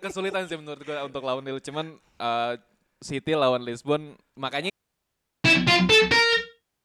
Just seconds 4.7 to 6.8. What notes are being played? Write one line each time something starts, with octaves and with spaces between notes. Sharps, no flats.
E4
F4
A4
A#4